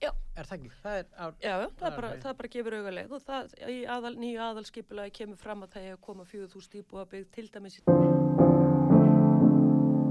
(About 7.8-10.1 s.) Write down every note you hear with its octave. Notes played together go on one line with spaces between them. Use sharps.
E2 D3 F3 C4 C5
E2 D3 F3 C4
F2 D3 A3 C4
F2 D3 A3 C4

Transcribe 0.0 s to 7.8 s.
Já. Er það ekki? Það er, ár, Já, það er bara, það bara gefur augaleg og það í aðal, nýju aðalskipulagi kemur fram að það er að koma 4.000 íbúið að byggja til dæmis